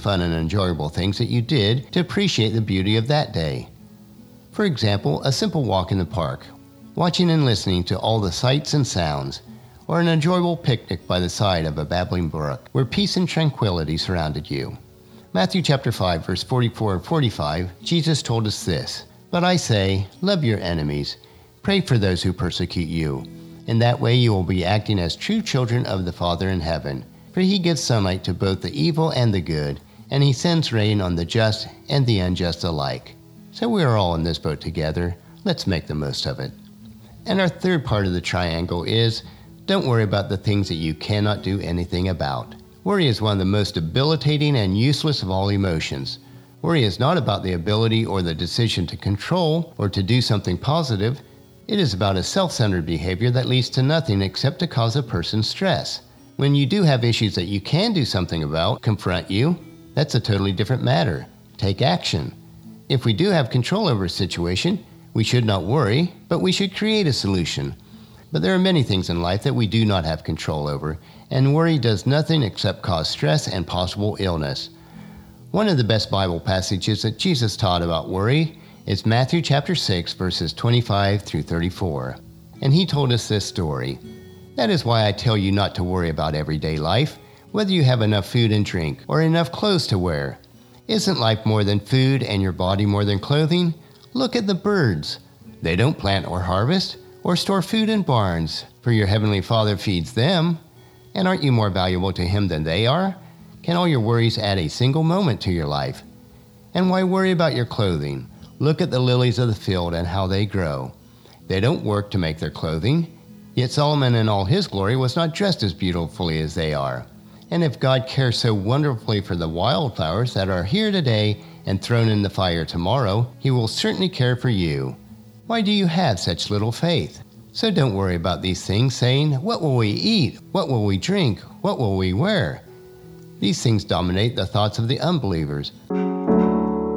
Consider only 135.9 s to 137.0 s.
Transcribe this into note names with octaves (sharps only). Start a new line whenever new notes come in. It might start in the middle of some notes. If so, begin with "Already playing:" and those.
Already playing: F#3 C#4 G#4
D2 D3 F#3 A3 E4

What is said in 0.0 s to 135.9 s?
fun and enjoyable things that you did to appreciate the beauty of that day. For example, a simple walk in the park, watching and listening to all the sights and sounds, or an enjoyable picnic by the side of a babbling brook where peace and tranquility surrounded you. Matthew chapter 5 verse 44 and 45, Jesus told us this, "But I say, love your enemies, pray for those who persecute you. In that way you will be acting as true children of the Father in heaven, for he gives sunlight to both the evil and the good, and he sends rain on the just and the unjust alike." So we are all in this boat together. Let's make the most of it. And our third part of the triangle is don't worry about the things that you cannot do anything about. Worry is one of the most debilitating and useless of all emotions. Worry is not about the ability or the decision to control or to do something positive. It is about a self centered behavior that leads to nothing except to cause a person stress. When you do have issues that you can do something about confront you, that's a totally different matter. Take action. If we do have control over a situation, we should not worry, but we should create a solution. But there are many things in life that we do not have control over, and worry does nothing except cause stress and possible illness. One of the best Bible passages that Jesus taught about worry is Matthew chapter 6 verses 25 through 34. And he told us this story. That is why I tell you not to worry about everyday life, whether you have enough food and drink or enough clothes to wear. Isn't life more than food and your body more than clothing? Look at the birds. They don't plant or harvest or store food in barns, for your heavenly Father feeds them. And aren't you more valuable to Him than they are? Can all your worries add a single moment to your life? And why worry about your clothing? Look at the lilies of the field and how they grow. They don't work to make their clothing. Yet Solomon in all his glory was not dressed as beautifully as they are. And if God cares so wonderfully for the wildflowers that are here today and thrown in the fire tomorrow, He will certainly care for you. Why do you have such little faith? So don't worry about these things, saying, What will we eat? What will we drink? What will we wear? These things dominate the thoughts of the unbelievers,